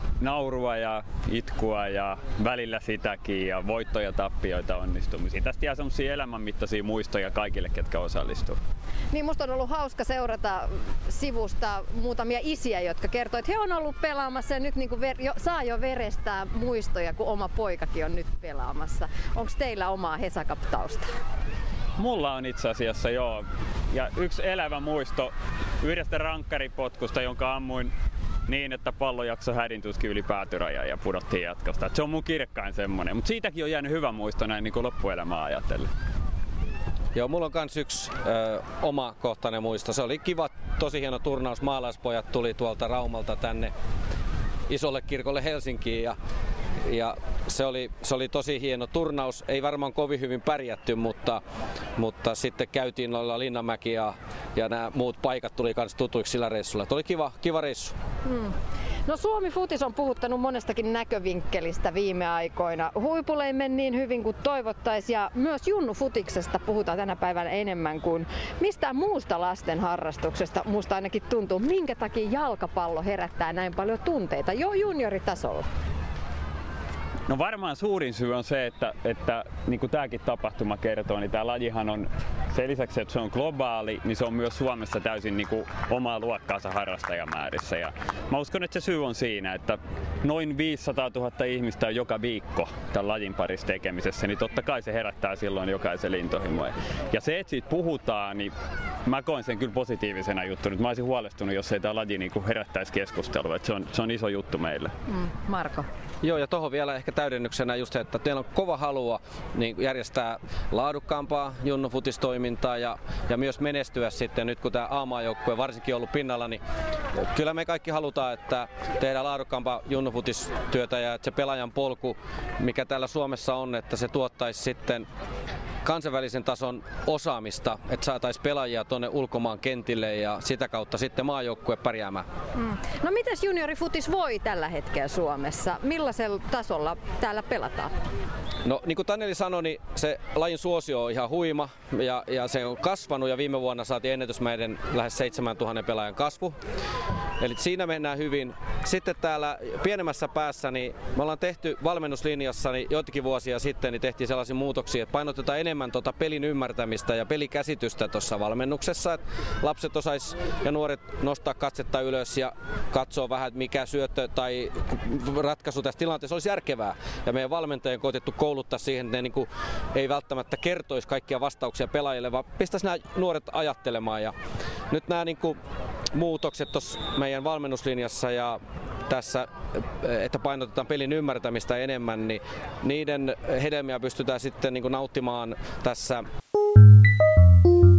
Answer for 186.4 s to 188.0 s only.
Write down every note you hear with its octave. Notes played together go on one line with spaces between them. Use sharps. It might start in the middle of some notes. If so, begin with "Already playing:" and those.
G#4
G#2
B6
D#5
F2
F4
F#2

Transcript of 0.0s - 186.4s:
naurua ja itkua ja välillä sitäkin ja voittoja ja tappioita onnistumisia. Tästä jää sellaisia elämänmittaisia muistoja kaikille, ketkä osallistuu. Niin musta on ollut hauska seurata sivusta muutamia isiä, jotka kertoo, että he on ollut pelaamassa ja nyt niin kuin ver- jo, saa jo verestää muistoja, kun oma poikakin on nyt pelaamassa. Onko teillä omaa Hesakap-taustaa? Mulla on itse asiassa joo. Ja yksi elävä muisto yhdestä rankkaripotkusta, jonka ammuin niin, että pallo jaksoi hädintuskin yli päätyrajan ja pudottiin jatkosta. Et se on mun kirkkain semmonen. Mutta siitäkin on jäänyt hyvä muisto näin niin loppuelämää ajatellen. Joo, mulla on kans yksi ö, oma kohtainen muisto. Se oli kiva, tosi hieno turnaus. Maalaispojat tuli tuolta Raumalta tänne isolle kirkolle Helsinkiin ja ja se oli, se oli tosi hieno turnaus. Ei varmaan kovin hyvin pärjätty, mutta, mutta sitten käytiin noilla Linnanmäki ja, ja nämä muut paikat tuli myös tutuiksi sillä reissulla. Tuo oli kiva, kiva reissu. Hmm. No Suomi Futis on puhuttanut monestakin näkövinkkelistä viime aikoina. Huipulle ei mene niin hyvin kuin toivottaisiin ja myös Junnu Futiksesta puhutaan tänä päivänä enemmän kuin mistään muusta lasten harrastuksesta. Musta ainakin tuntuu, minkä takia jalkapallo herättää näin paljon tunteita jo junioritasolla. No varmaan suurin syy on se, että, että niin kuin tämäkin tapahtuma kertoo, niin tämä lajihan on sen lisäksi, että se on globaali, niin se on myös Suomessa täysin niin kuin omaa luokkaansa harrastajamäärissä. Ja mä uskon, että se syy on siinä, että noin 500 000 ihmistä on joka viikko tämän lajin parissa tekemisessä, niin totta kai se herättää silloin jokaisen intohimoja. Ja se, että siitä puhutaan, niin mä koen sen kyllä positiivisena juttuna. Mä olisin huolestunut, jos ei tämä laji niin kuin herättäisi keskustelua. Että se, on, se on iso juttu meille. Mm, Marko. Joo, ja tuohon vielä ehkä täydennyksenä just se, että teillä on kova halua niin järjestää laadukkaampaa junnufutistoimintaa ja, ja myös menestyä sitten. Nyt kun tämä A-maajoukkue varsinkin on ollut pinnalla, niin kyllä me kaikki halutaan, että tehdään laadukkaampaa junnufutistyötä ja että se pelaajan polku, mikä täällä Suomessa on, että se tuottaisi sitten kansainvälisen tason osaamista, että saataisiin pelaajia tuonne ulkomaan kentille ja sitä kautta sitten maajoukkue pärjäämään. Mm. No mitäs juniorifutis voi tällä hetkellä Suomessa? Millaisella tasolla täällä pelataan? No niin kuin Taneli sanoi, niin se lajin suosio on ihan huima ja, ja se on kasvanut ja viime vuonna saatiin ennätys meidän lähes 7000 pelaajan kasvu. Eli siinä mennään hyvin. Sitten täällä pienemmässä päässä, niin me ollaan tehty valmennuslinjassa niin joitakin vuosia sitten, niin tehtiin sellaisia muutoksia, että painotetaan enemmän tuota pelin ymmärtämistä ja pelikäsitystä tuossa valmennuksessa, että lapset osais ja nuoret nostaa katsetta ylös ja katsoa vähän, että mikä syöttö tai ratkaisu tässä tilanteessa olisi järkevää. Ja meidän valmentajien koitettu kouluttaa siihen, että ne niin kuin ei välttämättä kertoisi kaikkia vastauksia pelaajille, vaan pistäisi nämä nuoret ajattelemaan. Ja nyt nämä niin kuin muutokset tuossa meidän valmennuslinjassa ja tässä, että painotetaan pelin ymmärtämistä enemmän, niin niiden hedelmiä pystytään sitten niin nauttimaan tässä,